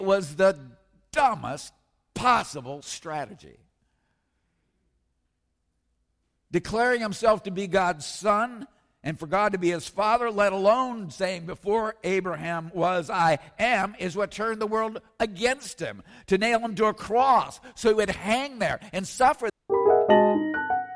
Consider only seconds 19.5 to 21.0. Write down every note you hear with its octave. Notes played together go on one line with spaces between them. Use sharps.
G4 A#4 B5
G#4 A#4 D#5 E5 F#5
G#3 F#4 D#5 A5 A#6 F#7
D#4
A5 F#6
F#5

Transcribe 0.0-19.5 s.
was the dumbest possible strategy. Declaring himself to be God's son and for God to be his father, let alone saying before Abraham was, I am, is what turned the world against him. To nail him to a cross so he would hang there and suffer